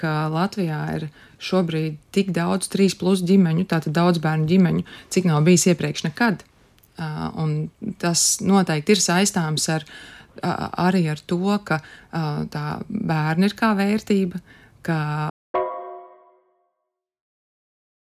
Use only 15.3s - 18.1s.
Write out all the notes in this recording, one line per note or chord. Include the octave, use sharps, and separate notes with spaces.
F#4 C5 D#5 F5 B5 C#6